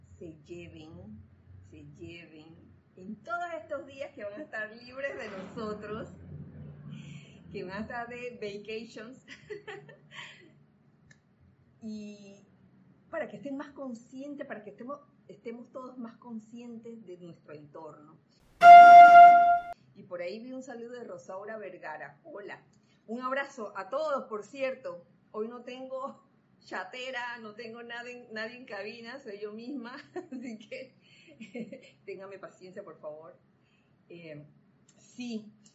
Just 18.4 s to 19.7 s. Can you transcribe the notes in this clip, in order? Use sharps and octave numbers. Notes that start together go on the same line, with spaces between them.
F5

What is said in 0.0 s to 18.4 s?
se lleven, se lleven en todos estos días que van a estar libres de nosotros, que van a estar de vacations. y para que estén más conscientes, para que estemos, estemos todos más conscientes de nuestro entorno.